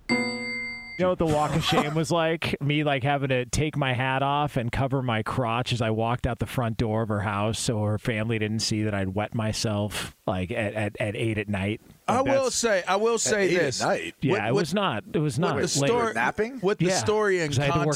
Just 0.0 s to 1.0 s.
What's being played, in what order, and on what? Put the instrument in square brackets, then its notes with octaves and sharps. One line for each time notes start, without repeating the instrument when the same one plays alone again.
[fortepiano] A#2 B3 [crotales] C7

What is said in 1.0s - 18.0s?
You know what the walk of shame was like? Me like having to take my hat off and cover my crotch as I walked out the front door of her house so her family didn't see that I'd wet myself like at, at, at eight at night. I will say. I will say eight at this. night? Yeah, With- it with- was not. It was not. With the late. story, napping? with the Yeah, story in 'cause I had work.